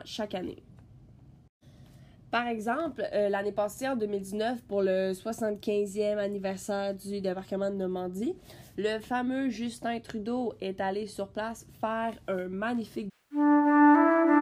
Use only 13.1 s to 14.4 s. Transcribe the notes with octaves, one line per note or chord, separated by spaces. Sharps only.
D4
D4
E4
D4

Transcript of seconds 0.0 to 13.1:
chaque année. Par exemple, euh, l'année passée, en 2019, pour le 75e anniversaire du débarquement de Normandie, le fameux Justin Trudeau est allé sur place faire un magnifique